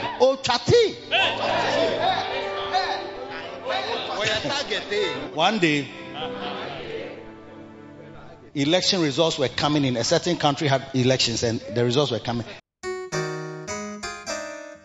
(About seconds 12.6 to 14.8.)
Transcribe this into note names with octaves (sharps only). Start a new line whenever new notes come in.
F#4
D#3 F#4 C5 D5
G#3 F#5 B5
F4 G#4 G5 C6
D4 D#4 C5 E5 G5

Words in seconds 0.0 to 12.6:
Oh, chati. One day, election results were coming in. A certain country had elections and the results were coming.